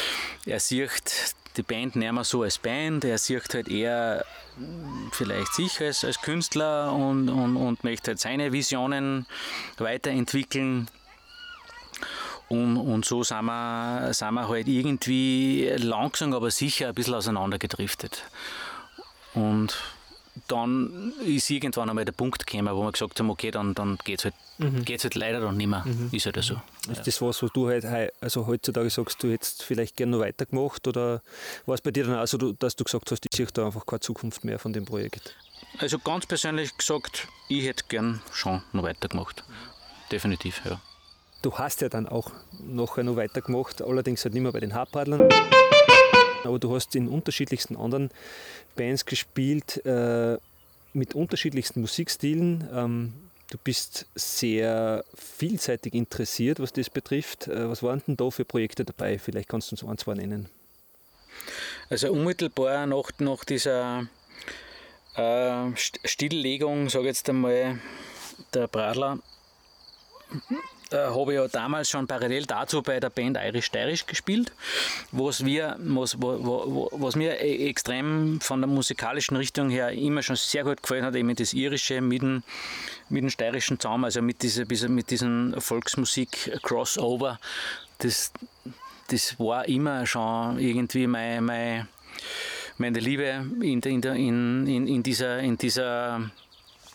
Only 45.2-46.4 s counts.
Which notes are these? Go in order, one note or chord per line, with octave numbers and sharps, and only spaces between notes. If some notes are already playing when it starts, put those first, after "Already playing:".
Already playing: G#2 E3 A3 C4
A4
C5
D5
B4
C5
B4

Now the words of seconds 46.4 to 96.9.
aber du hast in unterschiedlichsten anderen Bands gespielt, äh, mit unterschiedlichsten Musikstilen. Ähm, du bist sehr vielseitig interessiert, was das betrifft. Äh, was waren denn da für Projekte dabei? Vielleicht kannst du uns ein, zwei nennen. Also unmittelbar nach, nach dieser äh, St- Stilllegung, sage ich jetzt einmal, der Bradler, äh, habe ich ja damals schon parallel dazu bei der Band Irish Steirisch gespielt, was, wir, was, wo, wo, was mir e- extrem von der musikalischen Richtung her immer schon sehr gut gefallen hat, eben das Irische mit dem, mit dem steirischen Zaum, also mit, dieser, mit diesem Volksmusik-Crossover. Das, das war immer schon irgendwie mein, mein, meine Liebe in, in, in, in, dieser, in dieser